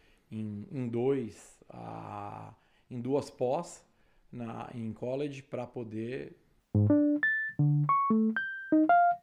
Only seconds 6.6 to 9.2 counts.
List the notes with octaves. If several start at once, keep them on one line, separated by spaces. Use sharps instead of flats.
G#2
D4
A6
D3
C#6
A3
G6
D#4
F5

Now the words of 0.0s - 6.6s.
em, em dois, a, em duas pós na, em college para poder